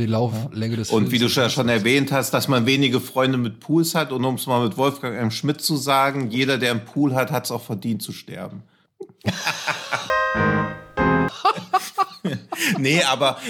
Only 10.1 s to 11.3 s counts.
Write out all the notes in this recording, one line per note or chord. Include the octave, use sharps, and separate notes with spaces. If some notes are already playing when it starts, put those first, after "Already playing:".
Already playing: C5 D#5
A1 G#2 D#3
E1 E2 C3 F#3 G#4 C5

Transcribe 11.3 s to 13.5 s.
nee, aber